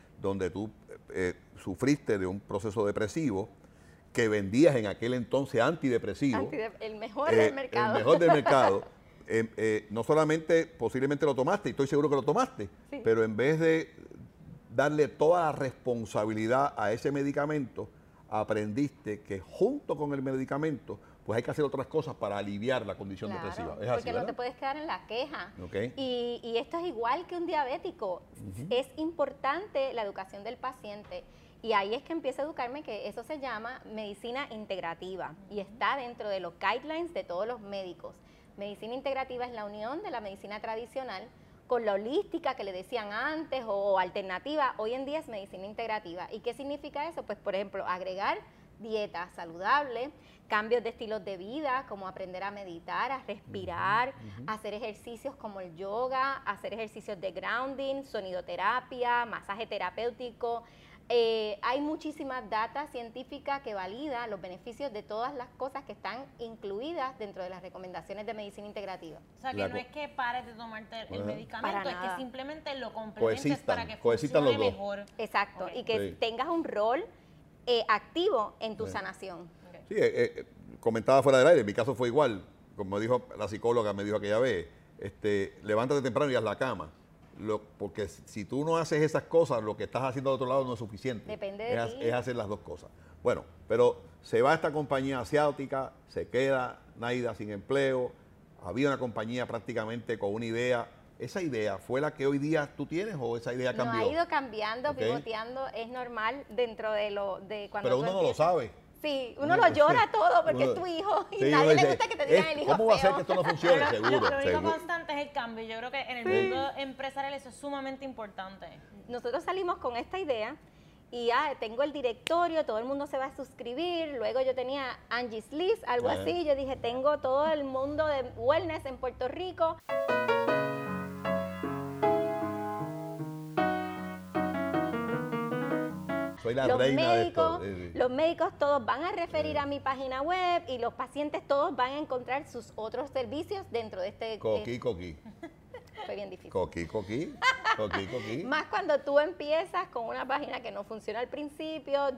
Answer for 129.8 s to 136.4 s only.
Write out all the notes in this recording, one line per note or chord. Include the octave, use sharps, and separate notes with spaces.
C#5 E5
A#2 B4 D#5
A#4 C#5
C#3 B4 D#5
F#2
F#2 C#5 E5
C#3
G#2 E4 G#4
G#2
D#3
D#3
F#2 D#4 F#4
F#2
F#2 D#4 F#4
C#4 E4
E3 D#4 F#4
A#3
A#3
D#3 B3
A#3
D#3 B3
C#4
B3 D#4
F#2
C#4 E4